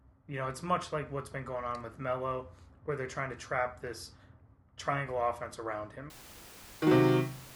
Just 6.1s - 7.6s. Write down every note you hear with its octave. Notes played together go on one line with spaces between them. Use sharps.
C3 D#3 F#3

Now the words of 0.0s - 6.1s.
You know, it's much like what's been going on with Melo, where they're trying to trap this triangle offense around him.